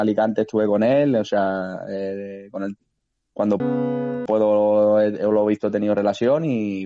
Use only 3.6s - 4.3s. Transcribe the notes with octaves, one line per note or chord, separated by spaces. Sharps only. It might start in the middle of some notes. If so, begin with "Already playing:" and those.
Already playing: C#3 B3